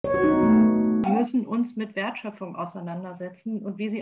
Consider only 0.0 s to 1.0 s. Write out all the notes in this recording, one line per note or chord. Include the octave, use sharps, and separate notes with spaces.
C#5
F#4
D#4
B3
A3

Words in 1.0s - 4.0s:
müssen uns mit Wertschöpfung auseinandersetzen und wie sie